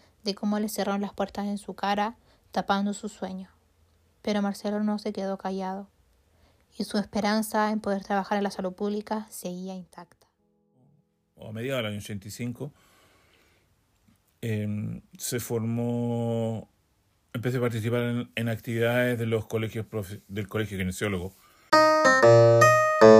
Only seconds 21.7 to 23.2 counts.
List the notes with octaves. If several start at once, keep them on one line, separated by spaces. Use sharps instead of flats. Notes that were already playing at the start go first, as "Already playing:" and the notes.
D#4
C4
A#2
D#5
A2